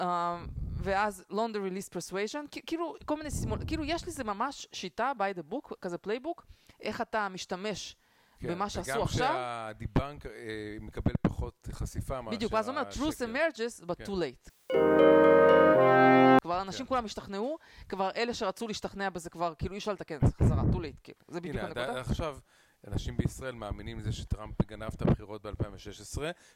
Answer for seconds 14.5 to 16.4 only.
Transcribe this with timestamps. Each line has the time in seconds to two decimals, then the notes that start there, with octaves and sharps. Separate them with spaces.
14.70 C5
14.74 F2 D#3 G#3 D#4 G4 A#4
14.99 A#4 C#5
15.24 A#4 C#5
15.49 C5 D#5
15.74 C3 F3 C4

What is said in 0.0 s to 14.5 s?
אה, ואז release persuasion, כ- כאילו כל מיני סימול, כאילו יש לזה ממש שיטה by the book, כזה playbook, איך אתה משתמש כן, במה שעשו וגם עכשיו. שה debunk אה, מקבל פחות חשיפה מאשר בדיוק, ואז הוא אומר, truth emerges, but כן. too late.